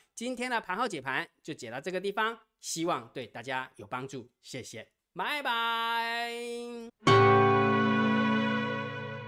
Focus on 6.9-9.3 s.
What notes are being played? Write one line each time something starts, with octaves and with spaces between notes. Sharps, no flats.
A2 C#3 A3 G4 B4 C#5 F#5 C#6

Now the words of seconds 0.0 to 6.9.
今天的盘后解盘就解到这个地方，希望对大家有帮助，谢谢，拜拜。